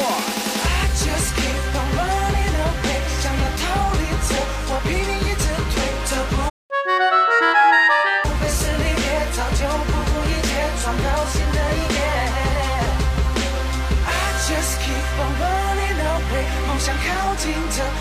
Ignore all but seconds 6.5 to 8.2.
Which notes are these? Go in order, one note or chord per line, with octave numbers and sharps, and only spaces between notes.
C#5
F#4
F#5
E5
A#4
E4
G#5
A#5
D5
G4